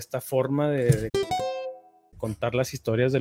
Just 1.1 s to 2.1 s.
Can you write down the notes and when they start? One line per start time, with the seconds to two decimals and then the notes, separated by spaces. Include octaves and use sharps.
1.15 G4
1.23 E4
1.31 F#5
1.39 C5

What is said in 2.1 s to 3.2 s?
contar las historias de